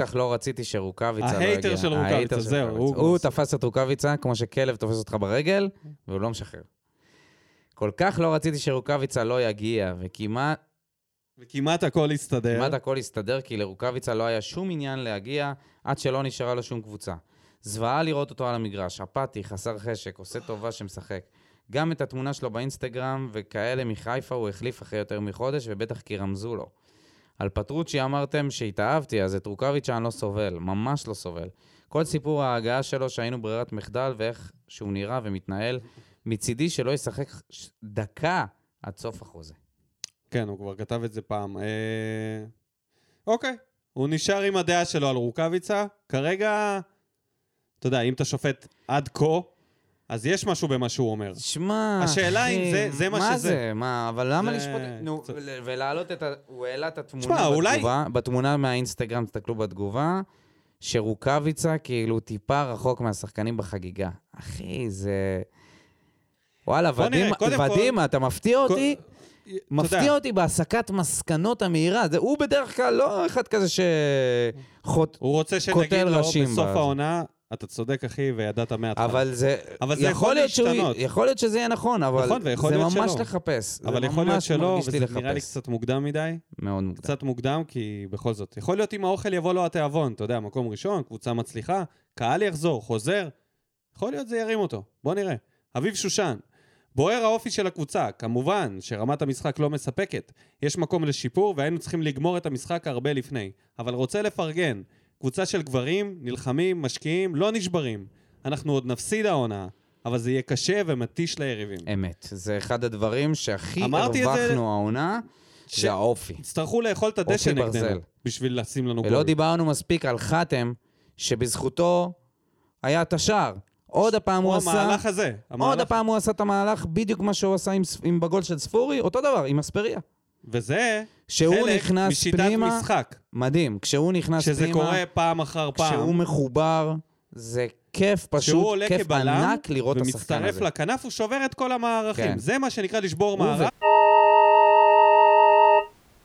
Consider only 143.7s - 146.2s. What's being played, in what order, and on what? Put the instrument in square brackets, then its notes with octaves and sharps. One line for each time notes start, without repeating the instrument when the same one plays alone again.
[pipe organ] G#4 D#5 A5 A#5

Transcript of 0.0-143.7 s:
כך לא רציתי שרוקאביצה לא יגיע. ההייטר של זהו, רוקאביצה. הוא הוא תפס את רוקאביצה כמו שכלב תופס אותך ברגל, והוא לא משחרר. כל כך לא רציתי שרוקאביצה לא יגיע, וכמעט וכמעט הכל הסתדר. כמעט הכל הסתדר, כי לרוקאביצה לא היה שום עניין להגיע עד שלא נשארה לו שום קבוצה. זוועה לראות אותו על המגרש, אפאתי, חסר חשק, עושה טובה שמשחק. גם את התמונה שלו באינסטגרם וכאלה מחיפה הוא החליף אחרי יותר מחודש, ובטח כי רמזו לו. על פטרוצ'י אמרתם שהתאהבתי, אז את רוקאביצ'ה אני לא סובל, ממש לא סובל. כל סיפור ההגעה שלו שהיינו ברירת מחדל ואיך שהוא נראה ומתנהל, מצידי שלא ישחק דקה עד סוף החוזה. כן, הוא כבר כתב את זה פעם. אה... אוקיי, הוא נשאר עם הדעה שלו על רוקאביצה. כרגע, אתה יודע, אם אתה שופט עד כה, אז יש משהו במה שהוא אומר. שמע, השאלה אחי, אם זה- זה מה מה שזה. זה? מה, אבל למה זה לשפוט... נו, קצת- ול- ולהעלות את ה... הוא העלה את התמונה אולי- בתגובה, בתמונה מהאינסטגרם, תסתכלו בתגובה, שרוקאביצה כאילו טיפה רחוק מהשחקנים בחגיגה. אחי, זה... וואלה, בוא נראה, ודים, כל- ודים, אתה מפתיע אותי, יודע, מפתיע אותי בהסקת מסקנות המהירה. זה, הוא בדרך כלל לא אחד כזה שחוט... הוא רוצה שנגיד לו בסוף. העונה, אתה צודק, אחי, וידעת מההתחלה. אבל זה... אבל זה יכול להיות שהוא-. יכול להיות שזה יהיה נכון, אבל נכון, ויכול זה להיות ממש שלא. לחפש. אבל יכול להיות ממש שלא, וזה נראה לי לחפש. קצת מוקדם מדי. מאוד מוקדם. קצת מוקדם, כי בכל זאת, יכול להיות אם האוכל יבוא לו התיאבון, אתה יודע, מקום ראשון, קבוצה מצליחה, קהל יחזור, חוזר, יכול להיות זה ירים אותו. בוא נראה. אביב שושן, בוער האופי של הקבוצה, כמובן שרמת המשחק לא מספקת, יש מקום לשיפור והיינו צריכים לגמור את המשחק הרבה לפני, אבל רוצה לפרגן, קבוצה של גברים, נלחמים, משקיעים, לא נשברים. אנחנו עוד נפסיד העונה, אבל זה יהיה קשה ומתיש ליריבים. אמת. זה אחד הדברים שהכי את זה- הרווחנו העונה, ש- זה האופי. יצטרכו לאכול את הדשא נגדנו. בשביל לשים לנו גול. ולא דיברנו מספיק על חתם, שבזכותו היה את השער. עוד הפעם הוא או עשה... המהלך הזה. עוד המהלך- הפעם הוא עשה את המהלך בדיוק מה שהוא עשה עם, עם בגול של ספורי, אותו דבר, עם אספריה. וזה שהוא חלק נכנס משיטת פנימה, משחק. מדהים, כשהוא נכנס שזה פנימה, קורה פעם אחר פעם. כשהוא מחובר, זה כיף פשוט, כיף ענק לראות את השחקן ומצטרף הזה. לכנף, הוא שובר את כל המערכים. כן. זה מה שנקרא לשבור הוא מערך.